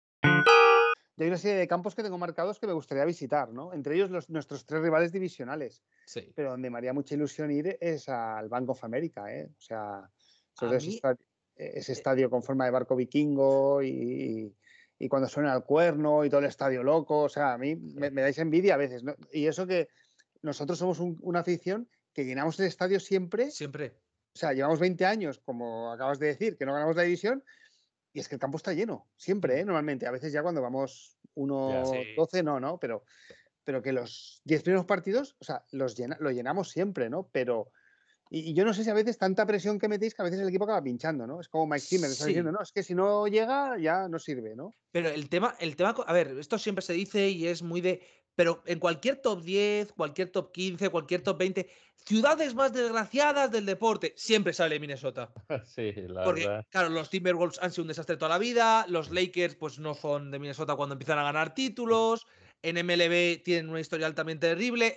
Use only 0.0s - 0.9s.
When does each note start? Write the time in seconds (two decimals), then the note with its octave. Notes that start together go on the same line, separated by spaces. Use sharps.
0.24 D3 F3 F#6
0.47 G4 A#4 G#5 D#6 E6 D#7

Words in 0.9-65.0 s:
hay una serie de campos que tengo marcados que me gustaría visitar, ¿no? Entre ellos los, nuestros tres rivales divisionales. Sí. Pero donde me haría mucha ilusión ir es al Bank of America, ¿eh? O sea, sobre ese, estadio, ese, eh estadio, con forma de barco vikingo y, y cuando suena el cuerno y todo el estadio loco, o sea, a mí me, dais envidia a veces, ¿no? Y eso que nosotros somos una afición que llenamos el estadio siempre. Siempre. O sea, llevamos 20 años, como acabas de decir, que no ganamos la división y es que el campo está lleno, siempre, ¿eh? normalmente. A veces ya cuando vamos 1-12, no, ¿no? Pero, pero que los 10 primeros partidos, o sea, los lo llenamos siempre, ¿no? Pero y, yo no sé si a veces tanta presión que metéis que a veces el equipo acaba pinchando, ¿no? Es como Mike Zimmer está diciendo, no, es que si no llega ya no sirve, ¿no? Pero el tema, el tema, a ver, esto siempre se dice y es muy de, pero en cualquier top 10, cualquier top 15, cualquier top 20, ciudades más desgraciadas del deporte, siempre sale Minnesota. Sí, la Porque, claro, los Timberwolves han sido un desastre toda la vida, los Lakers pues no son de Minnesota cuando empiezan a ganar títulos, en MLB tienen una historia altamente terrible.